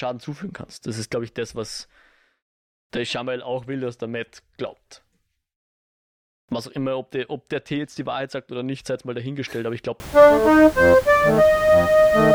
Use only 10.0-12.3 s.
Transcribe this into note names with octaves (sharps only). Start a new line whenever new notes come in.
D4
A3
D#4
F2 C5
D5
D#3 A3
D#5
F2
D#3 A3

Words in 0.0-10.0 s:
Schaden zufügen kannst. Das ist, glaube ich, das, was der Ishamael auch will, dass der Matt glaubt. Was auch immer, ob der, ob der T jetzt die Wahrheit sagt oder nicht, sei jetzt mal dahingestellt, aber ich glaube,